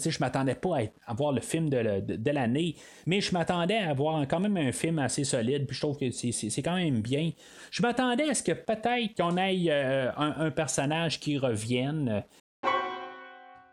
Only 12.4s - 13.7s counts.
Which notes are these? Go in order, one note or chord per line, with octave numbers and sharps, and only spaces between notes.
C4 F#4 C5 G5 B5 C#6